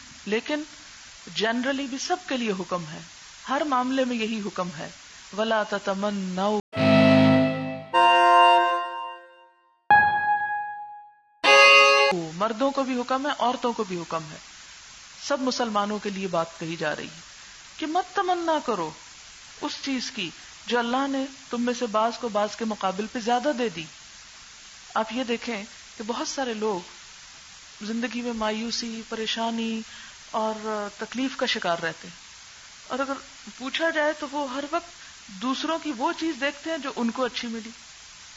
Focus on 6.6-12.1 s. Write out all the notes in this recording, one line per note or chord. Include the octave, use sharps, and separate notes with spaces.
G#2 D#3 C4 E5
F4 C5 A#5
G#5
G#4 C#5